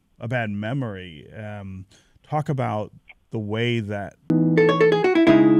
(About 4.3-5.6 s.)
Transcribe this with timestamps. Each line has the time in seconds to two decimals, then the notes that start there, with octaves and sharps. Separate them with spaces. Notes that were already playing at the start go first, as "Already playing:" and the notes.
Already playing: A2 E3 B3 D#4
4.57 A4
4.69 C#5
4.81 A4
4.92 G#4
5.04 F#4
5.15 E4
5.27 C#3 G#3 D#4 E4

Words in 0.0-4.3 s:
a bad memory. Um, talk about the way that